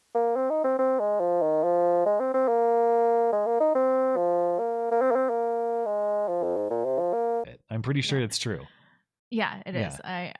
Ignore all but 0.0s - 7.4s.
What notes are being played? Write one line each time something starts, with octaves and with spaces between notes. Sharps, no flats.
A#3
C4
D#4
C4
C4
G#3
F3
D#3
F3
G#3
C4
C4
A#3
G#3
A#3
D#4
C4
F3
A#3
A#3
C4
A#3
C4
A#3
G#3
F3
F2
G#2
A#2
C3
F3
A#3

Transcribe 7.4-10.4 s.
it. I'm pretty sure it's true. Yeah, it is. Yeah. I